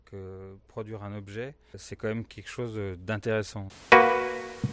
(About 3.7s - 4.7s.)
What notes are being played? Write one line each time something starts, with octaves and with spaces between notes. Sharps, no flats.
A#3 F#4 B4